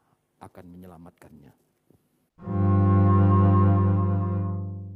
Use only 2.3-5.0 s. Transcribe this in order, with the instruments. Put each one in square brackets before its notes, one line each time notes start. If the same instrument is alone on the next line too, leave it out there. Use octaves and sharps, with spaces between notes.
[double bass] G2 F3